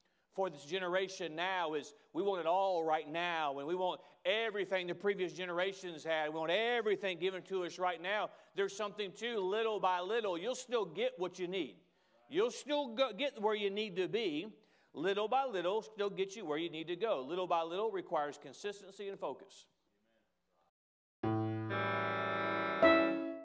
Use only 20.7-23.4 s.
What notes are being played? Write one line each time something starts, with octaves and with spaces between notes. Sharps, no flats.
A2
F#2 E3 G3
C#4 E4 E5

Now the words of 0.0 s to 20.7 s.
for this generation now is we want it all right now and we want everything the previous generations had. We want everything given to us right now. There's something too, little by little, you'll still get what you need. You'll still get where you need to be. Little by little, still get you where you need to go. Little by little requires consistency and focus.